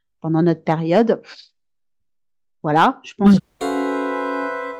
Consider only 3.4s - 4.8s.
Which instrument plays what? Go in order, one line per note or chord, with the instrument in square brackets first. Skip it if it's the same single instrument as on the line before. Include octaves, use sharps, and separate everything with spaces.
[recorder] C#4 [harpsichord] F#4 A4 F5 [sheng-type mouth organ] B4 C5 E5